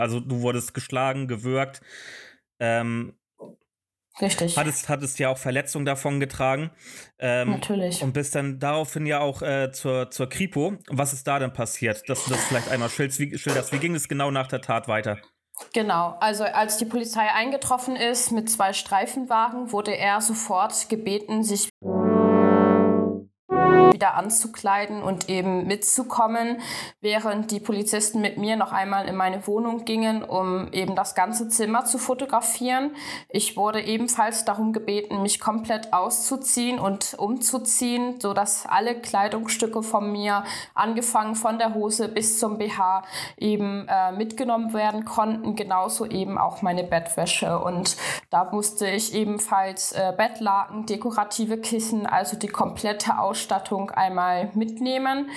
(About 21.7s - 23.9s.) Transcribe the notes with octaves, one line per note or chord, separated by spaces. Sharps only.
G2 F#3 A3
E2 C#3 E3 G3 B3 F#4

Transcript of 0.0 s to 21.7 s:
Also du wurdest geschlagen, gewürgt. Ähm, Richtig. Hattest, hattest ja auch Verletzungen davon getragen. Ähm, Natürlich. Und bist dann daraufhin ja auch äh, zur, zur Kripo. Was ist da denn passiert? Dass du das vielleicht einmal schilderst. Wie, schilderst. wie ging es genau nach der Tat weiter? Genau, also als die Polizei eingetroffen ist mit zwei Streifenwagen, wurde er sofort gebeten, sich